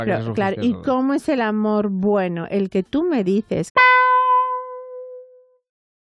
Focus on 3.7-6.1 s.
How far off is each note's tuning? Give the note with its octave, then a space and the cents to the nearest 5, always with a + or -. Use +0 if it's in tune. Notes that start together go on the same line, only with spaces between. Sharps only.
B4 +40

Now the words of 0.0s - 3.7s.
que Claro, se claro, ¿y todo. cómo es el amor bueno? El que tú me dices